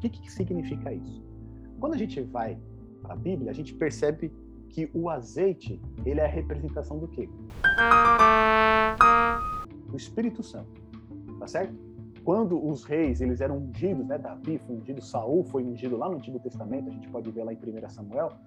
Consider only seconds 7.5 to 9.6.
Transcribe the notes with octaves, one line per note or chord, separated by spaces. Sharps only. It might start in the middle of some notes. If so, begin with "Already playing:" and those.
G6
A#3 G6
D#6
D6
A3 D6
A#3 D#6